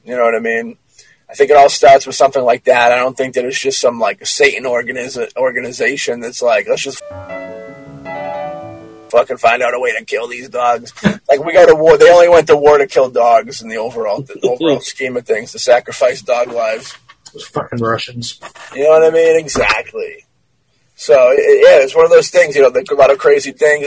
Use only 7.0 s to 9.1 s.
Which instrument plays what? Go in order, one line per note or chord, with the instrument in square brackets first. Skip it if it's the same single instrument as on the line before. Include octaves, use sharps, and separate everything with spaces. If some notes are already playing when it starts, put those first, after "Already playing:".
Already playing: [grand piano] D5
F#2
F#3 C#5 E5
A3
C#3
C#2
F#3 E5 G#5
D5 F#5
C#4 E5 G#5
D5 F#5
E3
A2
A3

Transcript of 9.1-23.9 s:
fucking find out a way to kill these dogs. like we go to war. They only went to war to kill dogs in the overall the overall scheme of things, to sacrifice dog lives. Those fucking Russians. You know what I mean? Exactly. So yeah, it's one of those things. You know, a lot of crazy things.